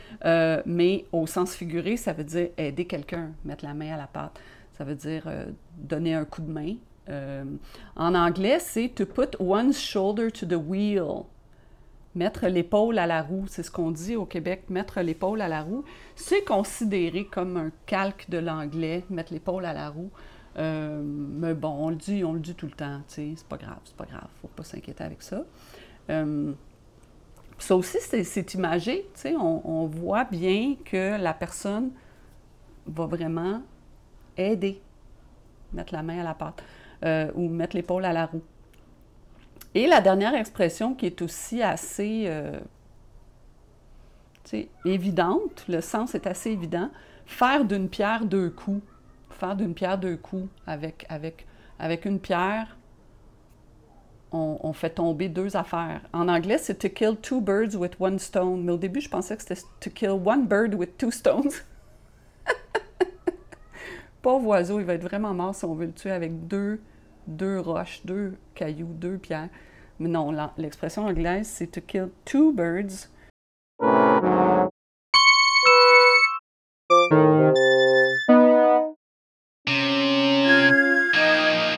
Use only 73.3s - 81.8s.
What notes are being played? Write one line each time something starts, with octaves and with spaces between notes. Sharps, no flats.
A2 C3 A3 C#4 A#4 B4
G#1 D2 G#2 F#3
C6 C#6 C#7 G7
B4 E6 E7
F3 D6
A2 D#3
C3
A6
B3 D#4
C3 C#4
F4 F5 G#6
F3 A#3 D#4 D#5 G5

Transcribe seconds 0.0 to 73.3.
Euh, mais au sens figuré, ça veut dire aider quelqu'un, mettre la main à la pâte. Ça veut dire euh, donner un coup de main. Euh, en anglais, c'est to put one's shoulder to the wheel. Mettre l'épaule à la roue, c'est ce qu'on dit au Québec, mettre l'épaule à la roue. C'est considéré comme un calque de l'anglais, mettre l'épaule à la roue. Euh, mais bon, on le dit, on le dit tout le temps, tu sais, c'est pas grave, c'est pas grave, faut pas s'inquiéter avec ça. Euh, ça aussi, c'est imagé, tu sais, on, voit bien que la personne va vraiment aider, mettre la main à la pâte euh, ou mettre l'épaule à la roue. Et la dernière expression qui est aussi assez évidente, le sens est assez évident, faire d'une pierre deux coups. Faire d'une pierre deux coups avec, avec, avec une pierre, on, fait tomber deux affaires. En anglais, c'est to kill two birds with one stone. Mais au début, je pensais que c'était to kill one bird with two stones. Pauvre oiseau, il va être vraiment mort si on veut le tuer avec deux, deux roches, deux cailloux, deux pierres. Mais non, l'expression anglaise, c'est to kill two birds